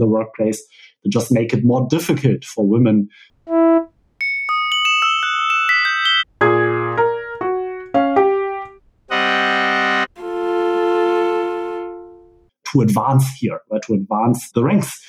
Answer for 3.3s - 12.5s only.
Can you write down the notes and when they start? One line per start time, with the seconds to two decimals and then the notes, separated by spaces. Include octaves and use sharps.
3.49 E4
4.21 C#7
4.49 D#6
4.72 F#7
4.85 E7
5.02 E6
5.23 F#6
5.50 E7
5.69 B6
5.85 G6
6.05 G7
6.41 A#2 G#4 G#6
6.97 A#4
7.41 F#4
7.94 C#4 F5
8.16 G4
9.10 G3 C4 D#5 F#5
10.22 F4 A4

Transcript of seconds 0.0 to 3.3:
the workplace that just make it more difficult for women